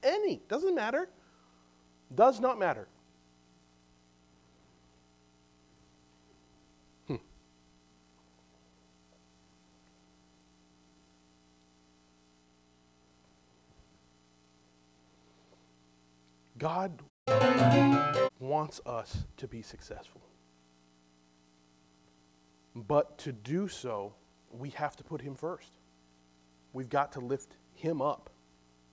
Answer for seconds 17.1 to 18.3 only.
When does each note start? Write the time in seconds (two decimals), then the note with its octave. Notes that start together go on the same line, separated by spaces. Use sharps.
17.27 A2 C4
17.41 B3 C4 A4
17.57 D2 G2 B2
17.71 C#4 F4
17.92 D3
18.14 G3 C4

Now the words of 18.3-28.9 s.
wants us to be successful. But to do so, we have to put Him first. We've got to lift Him up